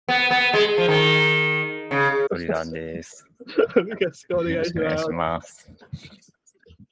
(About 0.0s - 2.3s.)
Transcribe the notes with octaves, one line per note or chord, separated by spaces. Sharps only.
B3
B3
G#3
F3
D#3
C#3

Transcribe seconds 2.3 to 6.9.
ドリランです。よろしくお願いします